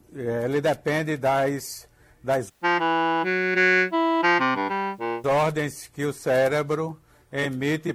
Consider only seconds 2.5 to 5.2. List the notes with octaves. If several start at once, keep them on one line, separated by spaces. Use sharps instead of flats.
F3
E3
F#3
F#3
E4
F3
C3
G2
G3
A#2